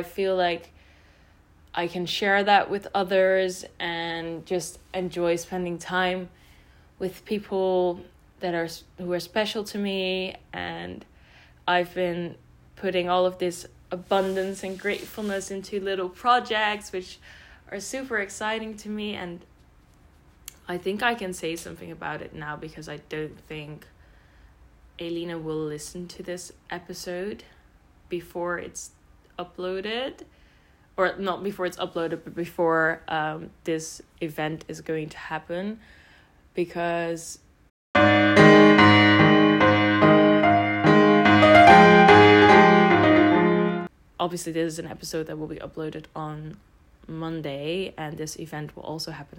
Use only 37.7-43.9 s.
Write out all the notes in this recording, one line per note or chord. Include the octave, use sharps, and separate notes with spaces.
G#2 D5
D#3 G#3
G#2
D#3 G#3
G#2 C5
D#3 G#3 D#5
G#2 F5
D#3 G#3
G#2
D#5
F5
F3 G#3 G5
G#2 G#4
G#4
F3 G#3 G4
G#2 F4
D#4
F4
F3 G#3